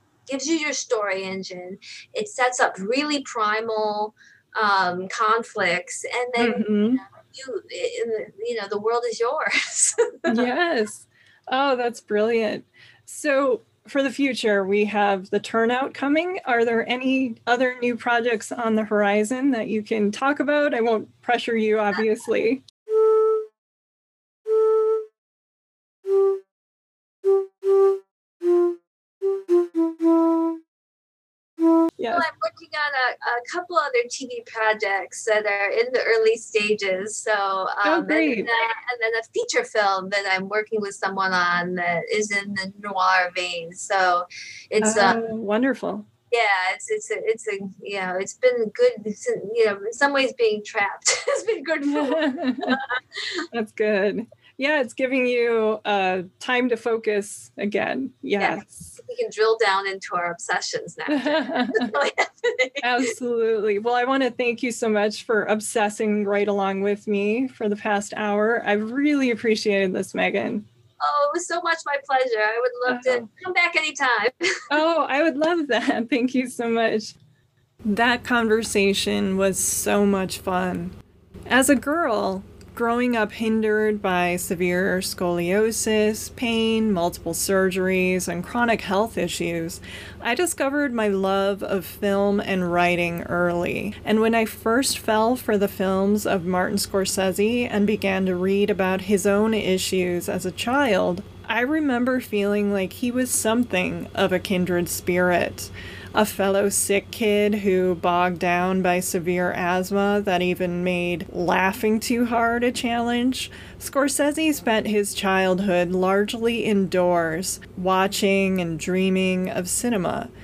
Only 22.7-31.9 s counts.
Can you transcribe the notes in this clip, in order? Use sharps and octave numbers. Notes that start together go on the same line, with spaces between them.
A4
A4
G4
G4
G4
F4
G4
F4
E4
E4
E4